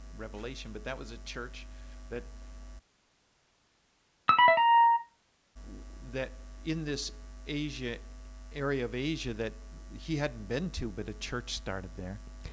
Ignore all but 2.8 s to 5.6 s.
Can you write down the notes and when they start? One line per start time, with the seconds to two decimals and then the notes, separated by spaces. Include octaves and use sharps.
4.29 E6
4.39 B5
4.48 E5
4.57 A#5